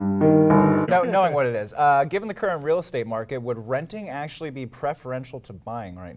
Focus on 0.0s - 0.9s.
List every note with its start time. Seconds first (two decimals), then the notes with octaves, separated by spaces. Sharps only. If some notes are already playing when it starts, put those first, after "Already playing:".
Already playing: G2
0.21 D#3
0.50 G1